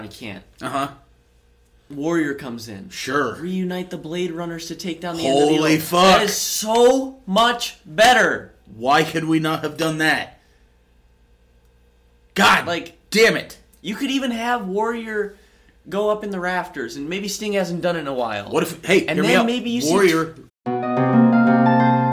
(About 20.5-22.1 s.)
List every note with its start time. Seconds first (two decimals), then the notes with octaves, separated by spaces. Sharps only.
20.66 B2
20.83 D#5
20.97 C3
21.13 A#3
21.32 F5
21.47 C3
21.66 A5
21.80 C5